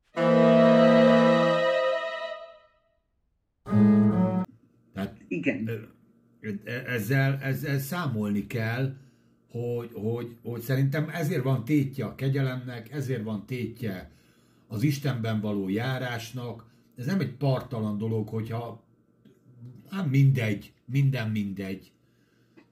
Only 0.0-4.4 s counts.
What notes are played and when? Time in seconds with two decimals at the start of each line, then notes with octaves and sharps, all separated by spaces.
0.17 E3 A#3 C5 D#5 E5 B5
3.67 A2 G#3
4.12 F#3